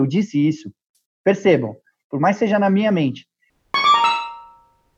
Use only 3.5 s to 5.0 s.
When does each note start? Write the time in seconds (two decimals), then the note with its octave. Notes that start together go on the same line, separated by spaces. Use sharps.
3.74 C#6
3.84 D6
3.94 A#5
4.04 E6